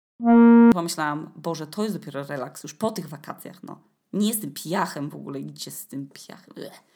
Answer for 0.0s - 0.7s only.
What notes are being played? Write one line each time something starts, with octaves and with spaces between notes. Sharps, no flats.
A#3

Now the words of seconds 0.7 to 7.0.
pomyślałam, Boże, to jest dopiero relaks już po tych wakacjach, no. Nie jestem pijachem w ogóle, idźcie z tym pijachem.